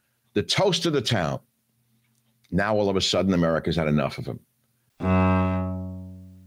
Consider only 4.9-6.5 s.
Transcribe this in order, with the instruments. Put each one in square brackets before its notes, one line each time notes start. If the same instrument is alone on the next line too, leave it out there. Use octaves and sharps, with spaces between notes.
[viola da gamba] F#2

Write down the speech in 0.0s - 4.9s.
the toast of the town. Now all of a sudden, America's had enough of him.